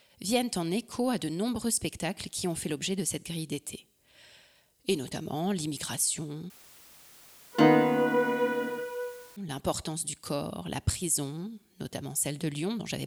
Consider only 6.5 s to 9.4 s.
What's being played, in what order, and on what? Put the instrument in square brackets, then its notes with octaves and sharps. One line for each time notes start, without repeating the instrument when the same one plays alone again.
[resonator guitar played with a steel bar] D#3 [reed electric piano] A#3 C#4 [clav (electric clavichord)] B3 D#4 F4 [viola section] B4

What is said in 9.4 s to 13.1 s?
l'importance du corps, la prison, notamment celle de Lyon dont j'avais